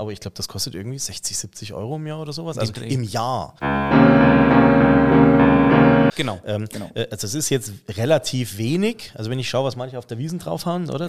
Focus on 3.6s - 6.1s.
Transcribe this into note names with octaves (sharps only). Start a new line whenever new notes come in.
C#2
C3 D#3 A#3 C#4
C#2
C3 D#3 A#3 C#4
C#2
C3 D#3 A#3 C#4
C#2
C3 D#3 A#3 C#4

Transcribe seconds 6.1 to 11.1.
Genau. Ähm, Genau. äh, also das ist jetzt relativ wenig. Also wenn ich schaue, was manche auf der Wiesen drauf haben, oder?